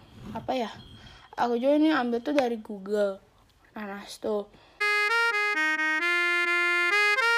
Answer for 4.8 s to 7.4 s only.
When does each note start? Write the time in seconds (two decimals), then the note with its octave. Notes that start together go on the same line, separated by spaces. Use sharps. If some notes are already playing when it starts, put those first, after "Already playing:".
Already playing: G#4
5.09 A#4
5.32 G#4
5.55 D#4
5.78 D#4
6.00 F4
6.46 F4
6.91 G#4
7.17 C5
7.21 A#4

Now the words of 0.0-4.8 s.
apa ya? aku juga ini ambil tuh dari Google nanas tuh.